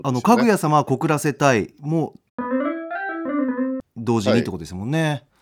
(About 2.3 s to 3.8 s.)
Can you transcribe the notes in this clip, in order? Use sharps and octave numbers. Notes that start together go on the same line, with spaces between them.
B3
C4
D4
E4
F4
G4
E4
C4
D4
C4
B3
C4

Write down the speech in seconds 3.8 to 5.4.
同時にはいってことですもんね、